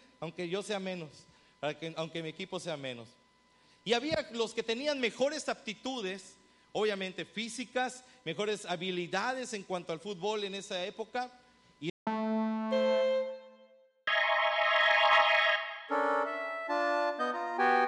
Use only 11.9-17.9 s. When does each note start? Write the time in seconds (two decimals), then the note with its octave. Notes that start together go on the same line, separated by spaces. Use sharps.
12.07 A3
12.72 C5
14.07 D#5 E5 G#5 A#5 C6 C#6
15.90 C#4 D4 A4 A#4
16.25 E5
16.69 D4 F4 A5
17.19 B3 D#5 G6
17.33 F4 A#5
17.58 B3 F#4 G4 G5 G#5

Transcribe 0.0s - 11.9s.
aunque yo sea menos, aunque mi equipo sea menos. Y había los que tenían mejores aptitudes, obviamente físicas, mejores habilidades en cuanto al fútbol en esa época, y